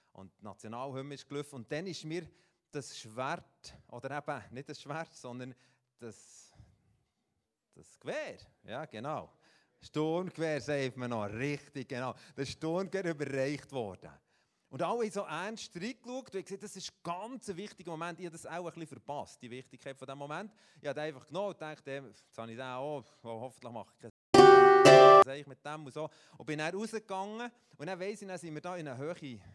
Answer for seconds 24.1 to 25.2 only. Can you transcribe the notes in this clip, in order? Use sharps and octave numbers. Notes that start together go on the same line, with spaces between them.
F#4 G4
G4 C5 D5 E5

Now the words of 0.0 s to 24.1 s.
und die Nationalhymne ist gelaufen. Und dann ist mir das Schwert, oder eben nicht das Schwert, sondern das, das Gewehr, ja genau, Sturmgewehr sagt man noch, richtig genau, das Sturmgewehr überreicht worden. Und alle haben so ernst reingeschaut und gesagt, das ist ein ganz wichtiger Moment. Ich habe das auch ein bisschen verpasst, die Wichtigkeit von diesem Moment. Ich habe einfach genommen und gedacht, jetzt habe ich den auch, hoffentlich mache ich kein